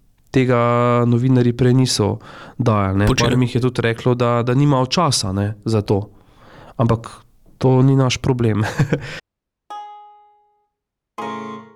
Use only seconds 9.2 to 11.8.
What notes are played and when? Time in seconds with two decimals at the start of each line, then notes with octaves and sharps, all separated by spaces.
9.70 G#4
11.18 A2 C#3 G#4 A#4 C6 C#6